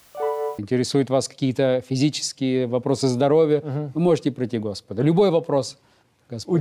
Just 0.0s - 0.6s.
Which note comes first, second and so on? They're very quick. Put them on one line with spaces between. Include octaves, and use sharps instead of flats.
D5 F#5 A4 B5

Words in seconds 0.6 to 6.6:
Интересуют вас какие-то физические вопросы здоровья, угу. вы можете прийти к Господу. Любой вопрос– Господь